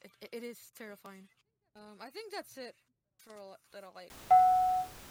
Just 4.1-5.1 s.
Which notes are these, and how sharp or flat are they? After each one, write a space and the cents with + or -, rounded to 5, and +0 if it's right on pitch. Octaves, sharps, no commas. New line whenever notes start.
F#5 +0 E6 -5